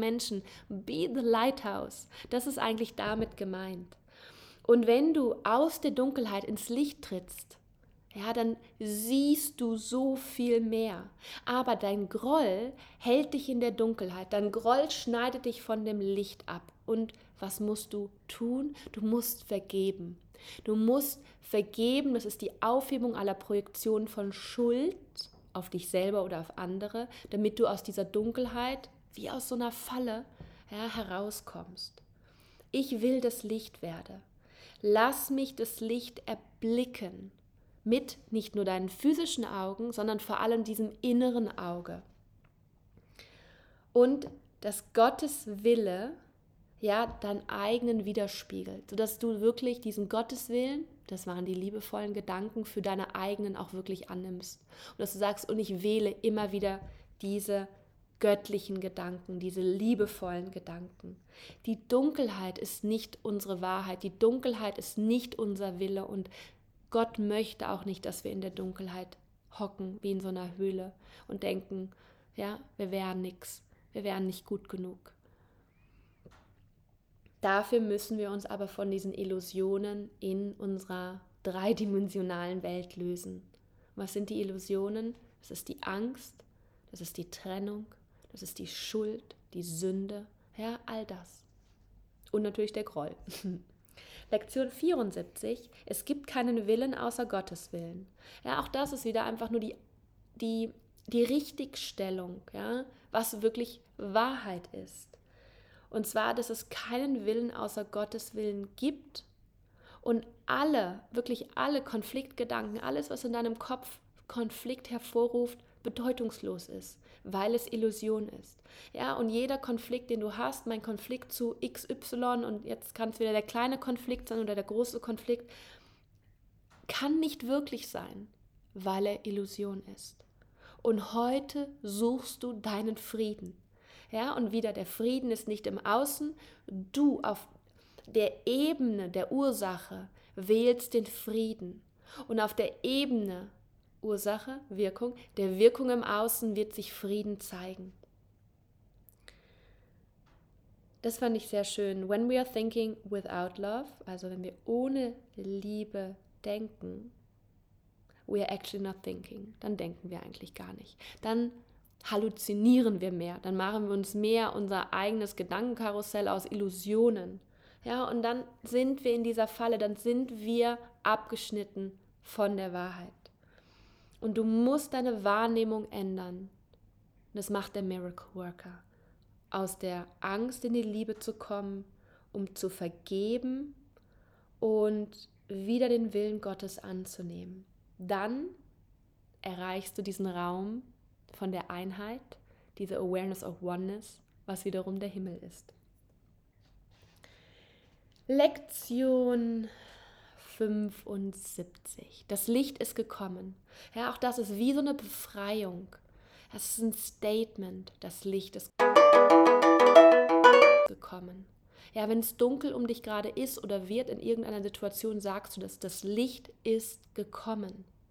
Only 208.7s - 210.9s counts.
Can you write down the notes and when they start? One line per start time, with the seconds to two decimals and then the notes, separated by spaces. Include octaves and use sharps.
208.79 G#3 B3
208.96 D3 D5
209.13 G#3 B3
209.30 E3
209.45 G#3 B3
209.62 E3 D5
209.79 G#3 B3
209.86 D5
209.95 E3 E5
210.12 B3
210.29 E3
210.44 B3 B4
210.53 C#5
210.62 B2 D5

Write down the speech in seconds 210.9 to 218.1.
gekommen. Ja, wenn es dunkel um dich gerade ist oder wird in irgendeiner Situation, sagst du dass Das Licht ist gekommen.